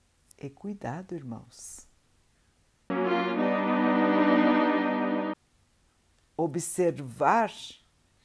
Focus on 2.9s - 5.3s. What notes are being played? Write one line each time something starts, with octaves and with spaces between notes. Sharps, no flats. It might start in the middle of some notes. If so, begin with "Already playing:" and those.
Already playing: F#3 A#3 C#4
F4
G3 B3 D4 D#4